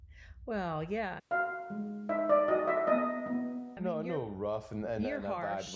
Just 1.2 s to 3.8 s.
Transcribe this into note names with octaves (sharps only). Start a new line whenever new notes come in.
F#4 F5
G#3
D#4 E5
D5
F#4 D#5
E5
B3 D#5
B3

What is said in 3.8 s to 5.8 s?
I no, mean, no, rough and in, you're in a bad harsh.